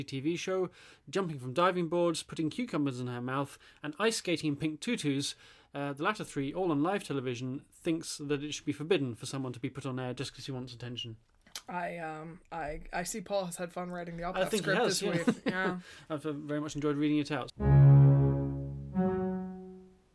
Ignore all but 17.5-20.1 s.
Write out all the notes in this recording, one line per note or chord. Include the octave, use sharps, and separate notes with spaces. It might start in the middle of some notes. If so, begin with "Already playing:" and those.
C#2 C#3 G#3
F#3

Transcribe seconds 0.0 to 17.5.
TV show, jumping from diving boards, putting cucumbers in her mouth, and ice skating in pink tutus, uh, the latter three, all on live television, thinks that it should be forbidden for someone to be put on air just because he wants attention. I um I I see Paul has had fun writing the op I think he script has, this yeah. week. Yeah. I've uh, very much enjoyed reading it out.